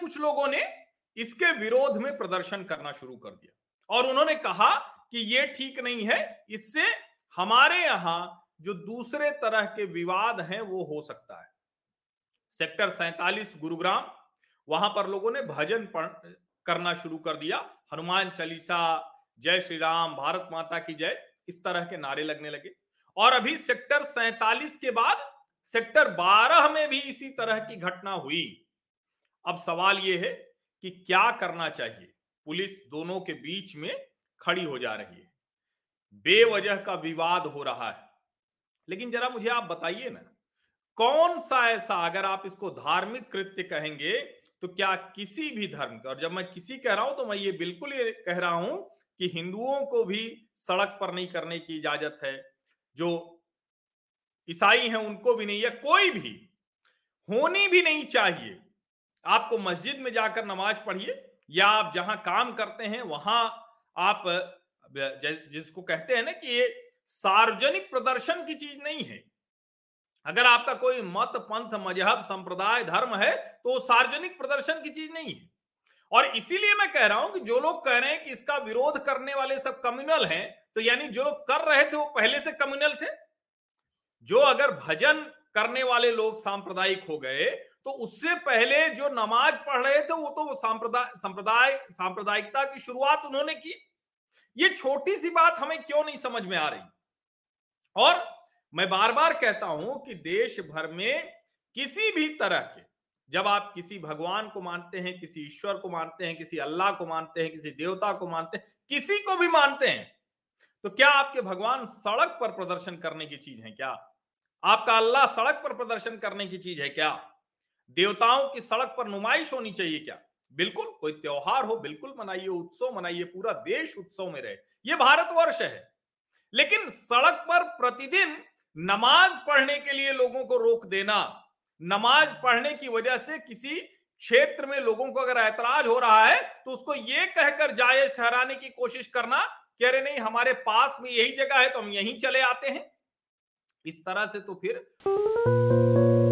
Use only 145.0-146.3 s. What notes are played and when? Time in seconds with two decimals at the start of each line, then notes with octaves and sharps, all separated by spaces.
145.06 G4
145.17 G#4
145.26 A4
145.36 A#4
145.46 A#2 B4
145.70 A#2 C5
145.96 A#2 C#5